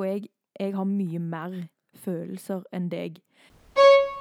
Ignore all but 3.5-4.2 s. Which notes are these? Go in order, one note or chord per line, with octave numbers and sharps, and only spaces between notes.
C#5